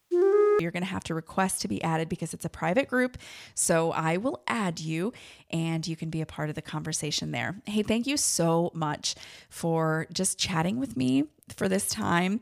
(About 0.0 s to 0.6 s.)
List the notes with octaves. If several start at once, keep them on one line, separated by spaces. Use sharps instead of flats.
F4
G4
G#4